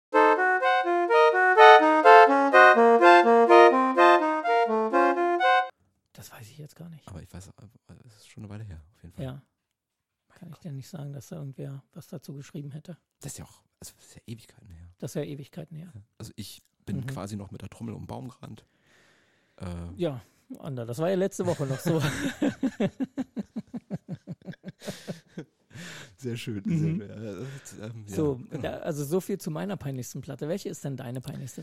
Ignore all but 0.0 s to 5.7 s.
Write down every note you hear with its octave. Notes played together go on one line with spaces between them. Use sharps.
D#4 A4 C5
F#4
C5 F#5
F4
A#4 D#5
F#4
A4 D#5 F#5
D#4
A4 C5 F5
C#4
F#4 C5 D#5
A#3
F4 C5 F5 A5
A#3
F4 A#4 D#5
C4
F4 C5 D#5 A5
D#4
A#4 F5
A3
C#4 F4 C5
F4
C5 F#5